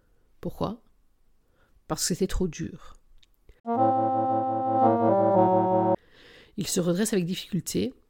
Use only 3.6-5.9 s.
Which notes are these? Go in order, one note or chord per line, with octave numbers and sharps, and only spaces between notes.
A#3
A2 C4
A2
A2
A2
A2
A2
A2 A#3
A2
G3
A2
A2 F#3
A2
A2